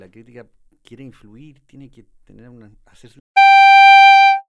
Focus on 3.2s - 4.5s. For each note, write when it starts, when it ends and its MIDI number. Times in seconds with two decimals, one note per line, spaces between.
3.37 4.33 79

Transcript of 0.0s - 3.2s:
la crítica quiere influir, tiene que tener una, hacerse